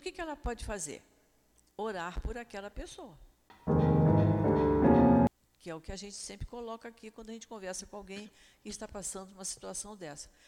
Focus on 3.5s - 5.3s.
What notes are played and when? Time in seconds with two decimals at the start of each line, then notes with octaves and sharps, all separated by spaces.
3.67 F1 D#2 D#3 G#3 C4
4.05 G#1 G#2 E3
4.44 D2 D3 G3
4.82 E2 C3 F3 A#3 C#4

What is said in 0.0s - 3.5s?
que, que ela pode fazer? Orar por aquela pessoa